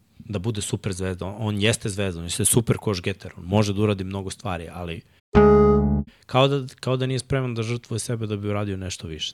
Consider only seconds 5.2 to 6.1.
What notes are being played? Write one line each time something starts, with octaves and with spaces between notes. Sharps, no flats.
D2 G#3 G#4